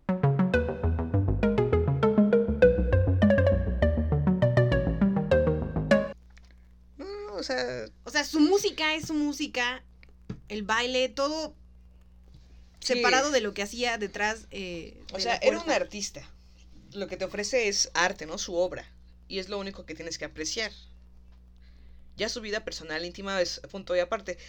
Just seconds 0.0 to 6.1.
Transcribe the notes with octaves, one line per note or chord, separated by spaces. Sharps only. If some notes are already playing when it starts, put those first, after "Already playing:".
F#3
C#3
F#3
D#2 B4
D#2
E2
E2
G2
G#1
G#3 A#4
B2 G#4
E2 G#4
C#3
G#3 A4
G#3
G#3 A#4
D2
B1 B4
B1
F#2 C5
F#2
G#3 D5
C#5
F#2 C5
C#5
B1
B1
D#2 D5
D#2
D3
F#3
B2 D5
B2 D5
A1 C#5
A1
G3
D#3
D#2 C5
D#3
G#1
G#1
G#3 C#5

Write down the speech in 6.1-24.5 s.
No, o sea, O sea, su música es su música, el baile, todo Sí. separado de lo que hacía detrás. eh, O de sea, era un artista. Lo que te ofrece es arte, ¿no? Su obra. Y es lo único que tienes que apreciar. Ya su vida personal, íntima, es punto y aparte.